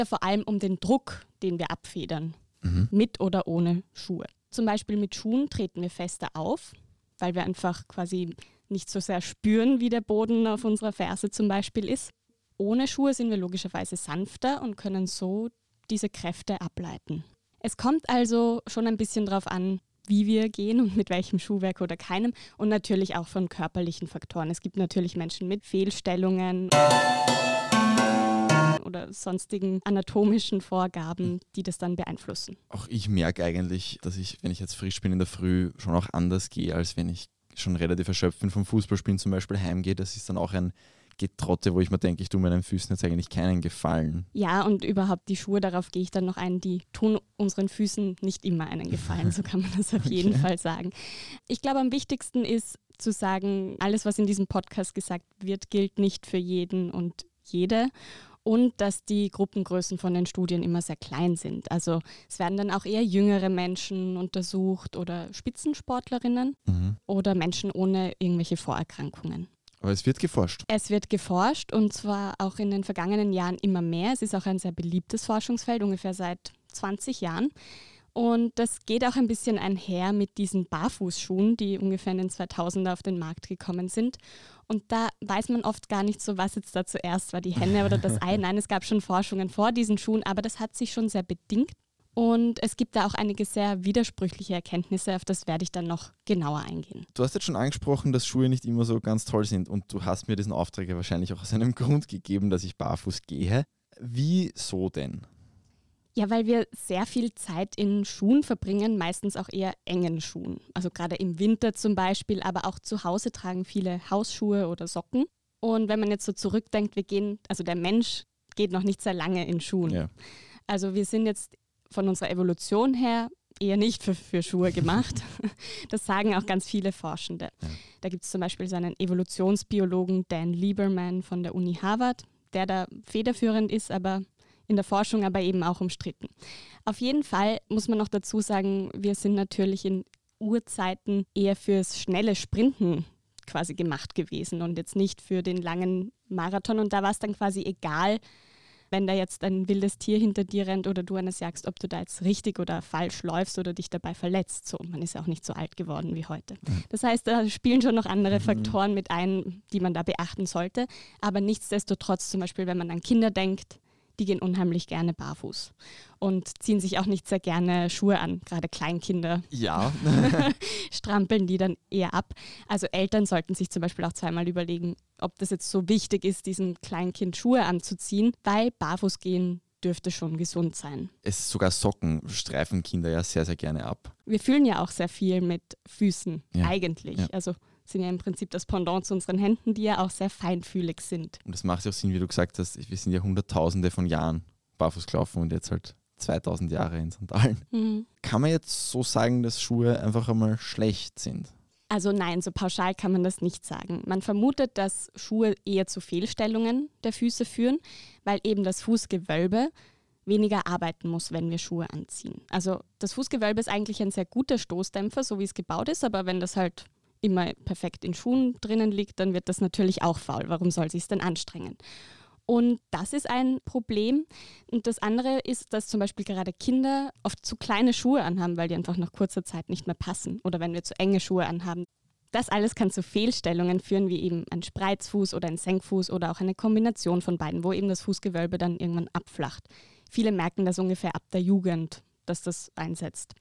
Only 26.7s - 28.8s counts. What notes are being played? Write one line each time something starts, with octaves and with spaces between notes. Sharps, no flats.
D3
A5
E5
A3
A2
D#3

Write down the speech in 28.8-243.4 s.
oder sonstigen anatomischen Vorgaben, die das dann beeinflussen. Auch ich merke eigentlich, dass ich, wenn ich jetzt frisch bin in der Früh, schon auch anders gehe, als wenn ich schon relativ erschöpft bin vom Fußballspielen zum Beispiel heimgehe. Das ist dann auch ein Getrotte, wo ich mir denke, ich tue meinen Füßen jetzt eigentlich keinen Gefallen. Ja, und überhaupt die Schuhe, darauf gehe ich dann noch ein, die tun unseren Füßen nicht immer einen Gefallen, so kann man das auf okay. jeden Fall sagen. Ich glaube, am wichtigsten ist zu sagen, alles, was in diesem Podcast gesagt wird, gilt nicht für jeden und jede und dass die Gruppengrößen von den Studien immer sehr klein sind. Also es werden dann auch eher jüngere Menschen untersucht oder Spitzensportlerinnen mhm. oder Menschen ohne irgendwelche Vorerkrankungen. Aber es wird geforscht. Es wird geforscht und zwar auch in den vergangenen Jahren immer mehr. Es ist auch ein sehr beliebtes Forschungsfeld, ungefähr seit 20 Jahren. Und das geht auch ein bisschen einher mit diesen Barfußschuhen, die ungefähr in den 2000er auf den Markt gekommen sind. Und da weiß man oft gar nicht so, was jetzt da zuerst war, die Henne oder das Ei. Nein, es gab schon Forschungen vor diesen Schuhen, aber das hat sich schon sehr bedingt. Und es gibt da auch einige sehr widersprüchliche Erkenntnisse, auf das werde ich dann noch genauer eingehen. Du hast jetzt schon angesprochen, dass Schuhe nicht immer so ganz toll sind und du hast mir diesen Auftrag ja wahrscheinlich auch aus einem Grund gegeben, dass ich barfuß gehe. Wieso denn? Ja, weil wir sehr viel Zeit in Schuhen verbringen, meistens auch eher engen Schuhen. Also gerade im Winter zum Beispiel, aber auch zu Hause tragen viele Hausschuhe oder Socken. Und wenn man jetzt so zurückdenkt, wir gehen, also der Mensch geht noch nicht sehr lange in Schuhen. Ja. Also wir sind jetzt von unserer Evolution her eher nicht für, für Schuhe gemacht. Das sagen auch ganz viele Forschende. Ja. Da gibt es zum Beispiel so einen Evolutionsbiologen, Dan Lieberman von der Uni Harvard, der da federführend ist, aber in der Forschung aber eben auch umstritten. Auf jeden Fall muss man noch dazu sagen, wir sind natürlich in Urzeiten eher fürs schnelle Sprinten quasi gemacht gewesen und jetzt nicht für den langen Marathon. Und da war es dann quasi egal, wenn da jetzt ein wildes Tier hinter dir rennt oder du eines jagst, ob du da jetzt richtig oder falsch läufst oder dich dabei verletzt. So, man ist ja auch nicht so alt geworden wie heute. Das heißt, da spielen schon noch andere mhm. Faktoren mit ein, die man da beachten sollte. Aber nichtsdestotrotz, zum Beispiel, wenn man an Kinder denkt, die gehen unheimlich gerne barfuß und ziehen sich auch nicht sehr gerne Schuhe an. Gerade Kleinkinder. Ja. strampeln die dann eher ab. Also Eltern sollten sich zum Beispiel auch zweimal überlegen, ob das jetzt so wichtig ist, diesem Kleinkind Schuhe anzuziehen, weil barfuß gehen dürfte schon gesund sein. Es ist sogar Socken streifen Kinder ja sehr, sehr gerne ab. Wir fühlen ja auch sehr viel mit Füßen, ja. eigentlich. Ja. Also sind ja im Prinzip das Pendant zu unseren Händen, die ja auch sehr feinfühlig sind. Und das macht ja auch Sinn, wie du gesagt hast, wir sind ja hunderttausende von Jahren barfuß gelaufen und jetzt halt 2000 Jahre in Sandalen. Mhm. Kann man jetzt so sagen, dass Schuhe einfach einmal schlecht sind? Also nein, so pauschal kann man das nicht sagen. Man vermutet, dass Schuhe eher zu Fehlstellungen der Füße führen, weil eben das Fußgewölbe weniger arbeiten muss, wenn wir Schuhe anziehen. Also das Fußgewölbe ist eigentlich ein sehr guter Stoßdämpfer, so wie es gebaut ist, aber wenn das halt immer perfekt in Schuhen drinnen liegt, dann wird das natürlich auch faul. Warum soll sich es denn anstrengen? Und das ist ein Problem. Und das andere ist, dass zum Beispiel gerade Kinder oft zu kleine Schuhe anhaben, weil die einfach nach kurzer Zeit nicht mehr passen. Oder wenn wir zu enge Schuhe anhaben. Das alles kann zu Fehlstellungen führen, wie eben ein Spreizfuß oder ein Senkfuß oder auch eine Kombination von beiden, wo eben das Fußgewölbe dann irgendwann abflacht. Viele merken das ungefähr ab der Jugend, dass das einsetzt.